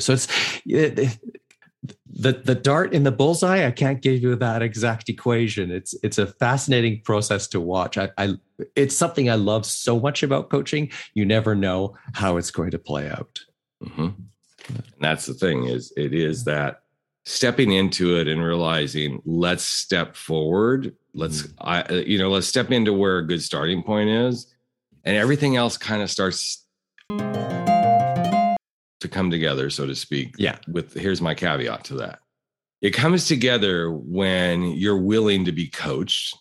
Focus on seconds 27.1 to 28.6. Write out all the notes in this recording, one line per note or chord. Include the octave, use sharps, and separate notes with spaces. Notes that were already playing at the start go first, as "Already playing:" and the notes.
Already playing: G#3
C3
A#2 D#5
F3
G#3 F5
A#2
C3
F3
D#5
G#3 F5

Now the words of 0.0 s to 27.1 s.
So it's it, the the dart in the bullseye. I can't give you that exact equation. It's it's a fascinating process to watch. I, I it's something I love so much about coaching. You never know how it's going to play out. Mhm. And that's the thing is it is that stepping into it and realizing let's step forward. Let's I uh, you know let's step into where a good starting point is, and everything else kind of starts